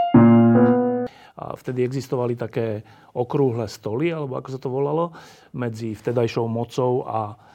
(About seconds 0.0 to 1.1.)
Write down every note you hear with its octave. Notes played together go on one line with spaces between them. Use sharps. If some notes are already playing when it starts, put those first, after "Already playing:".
Already playing: F5
A#2
B3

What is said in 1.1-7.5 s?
a vtedy existovali také okrúhle stoly, alebo ako sa to volalo, medzi vtedajšou mocou a,